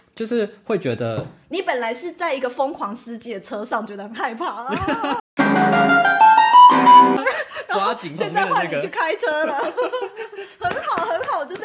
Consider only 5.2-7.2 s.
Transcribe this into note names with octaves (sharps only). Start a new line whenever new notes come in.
F#2 D#3 G#3 C#4 G5
F#5
F5
F5
G5
A5
A#5
B5
C3 E3 G3 B3 C6
B5